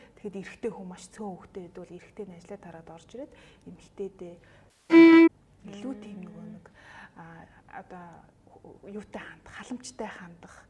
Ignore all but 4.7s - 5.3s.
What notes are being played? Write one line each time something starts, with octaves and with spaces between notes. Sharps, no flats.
E4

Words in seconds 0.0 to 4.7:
Тэгэхэд эрэгтэй хүн маш цөөн хөвгтэй байдвал эрэгтэй нь ажиллаа тараад орж ирээд эмэгтэйдээ